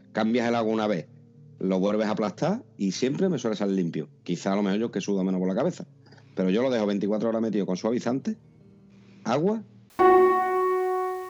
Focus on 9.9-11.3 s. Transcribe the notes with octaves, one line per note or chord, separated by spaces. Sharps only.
F#4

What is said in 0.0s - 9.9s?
Cambias el agua una vez, lo vuelves a aplastar y siempre me suele salir limpio. Quizá a lo mejor yo que sudo menos por la cabeza. Pero yo lo dejo 24 horas metido con suavizante, agua,